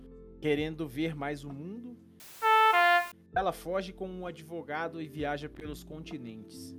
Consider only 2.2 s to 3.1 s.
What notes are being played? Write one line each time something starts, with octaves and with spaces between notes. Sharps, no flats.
A4
F4